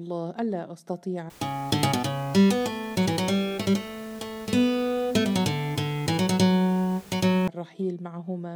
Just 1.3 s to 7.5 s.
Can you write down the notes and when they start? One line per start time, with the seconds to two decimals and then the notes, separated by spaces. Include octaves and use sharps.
1.41 C#3
1.72 D3
1.83 C#3
1.93 B2
2.04 C#3
2.35 G3
2.50 B3
2.66 A3
2.97 F#3
3.07 E3
3.18 F#3
3.28 G3
3.59 A3
3.67 G3
3.75 A3
4.21 A3
4.48 A3
4.53 B3
5.15 A3
5.26 G3
5.36 F#3
5.46 D3
5.77 D3
6.08 E3
6.19 F#3
6.29 F#3
6.40 F#3
7.12 F#3
7.22 F#3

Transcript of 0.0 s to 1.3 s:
الله ألا أستطيع